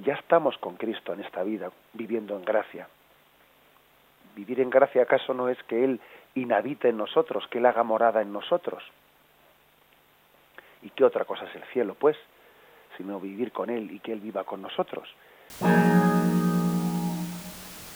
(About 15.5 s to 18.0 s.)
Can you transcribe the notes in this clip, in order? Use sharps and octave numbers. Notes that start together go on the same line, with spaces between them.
F3 F#3 A#3 D#4 G#4